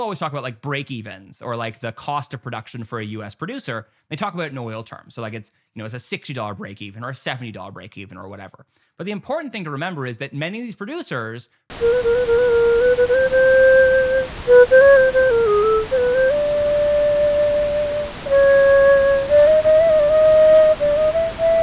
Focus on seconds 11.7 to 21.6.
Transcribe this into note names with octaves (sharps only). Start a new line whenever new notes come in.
A#4
B4
A#4
B4
A#4
B4
A#4
B4
B4
B4
C5
C5
B4
C5
C#5
C5
C5
A#4
G#4
A4
C5
B4
C5
D5
D5
C#5
D5
D#5
D#5
E5
D#5
D5
D#5
D5
D#5
E5
E5